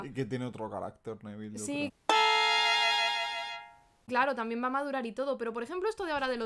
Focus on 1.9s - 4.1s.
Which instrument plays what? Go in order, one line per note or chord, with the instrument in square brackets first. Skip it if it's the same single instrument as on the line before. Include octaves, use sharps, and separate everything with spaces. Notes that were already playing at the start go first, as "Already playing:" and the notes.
[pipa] A4 [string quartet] F5 G#5 A#5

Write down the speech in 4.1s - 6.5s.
claro, también va a madurar y todo, pero por ejemplo esto de ahora de lo